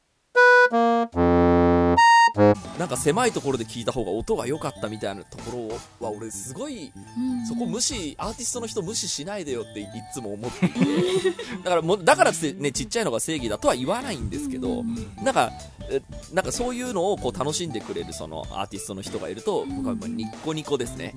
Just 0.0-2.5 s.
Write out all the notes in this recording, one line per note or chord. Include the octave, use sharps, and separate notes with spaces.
B4
A#3
F2
A#5
G#2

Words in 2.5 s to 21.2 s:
なんか狭いところで聞いた方が音が良かったみたいなところは俺すごいうん。そこ無視、アーティストの人無視しないでよっていつも思っていて、だからもう、だからってね、ちっちゃいのが正義だとは言わないんですけど、なんか、えなんかそういうのをこう楽しんでくれるそのアーティストの人がいると、僕はやっぱニッコニコですね。